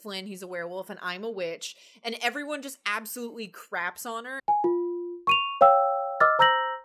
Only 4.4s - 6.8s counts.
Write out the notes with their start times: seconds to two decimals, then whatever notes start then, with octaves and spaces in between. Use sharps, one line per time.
4.48 G#5
4.64 F4
5.27 C#6 D#7 F7
5.61 C#5 F5 G5 E6
6.20 D#5 D6 E6 F6 A6
6.39 C5 A#5 E6 G6 A#6 F#7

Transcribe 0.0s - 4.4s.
Flynn, he's a werewolf and I'm a witch." And everyone just absolutely craps on her